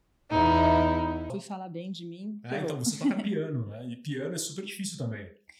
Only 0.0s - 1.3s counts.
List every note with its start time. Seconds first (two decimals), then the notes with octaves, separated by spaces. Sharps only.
0.30 E2 D#4 E4